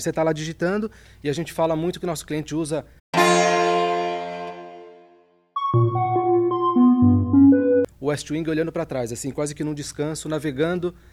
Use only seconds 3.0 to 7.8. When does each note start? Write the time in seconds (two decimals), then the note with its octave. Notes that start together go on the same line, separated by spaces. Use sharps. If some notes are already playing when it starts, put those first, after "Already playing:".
3.14 F2 F4
5.56 C#6
5.74 A#2
5.95 F#5
6.16 F4
6.51 C6
6.76 B3
7.02 G2
7.33 C#4
7.52 B4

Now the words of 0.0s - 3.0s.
Você está lá digitando e a gente fala muito que nosso cliente usa